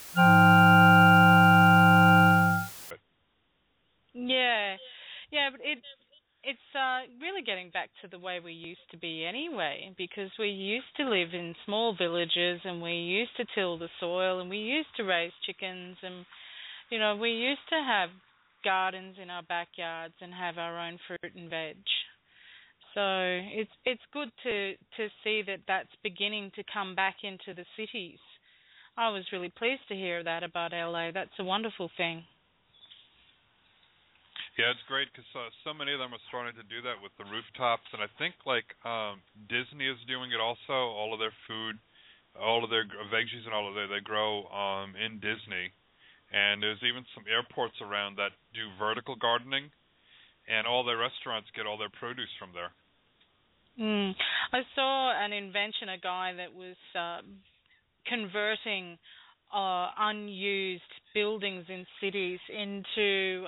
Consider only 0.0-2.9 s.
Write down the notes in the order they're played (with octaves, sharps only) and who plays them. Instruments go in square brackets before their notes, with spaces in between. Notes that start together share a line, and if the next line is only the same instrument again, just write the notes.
[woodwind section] G#2 F3 G5 F6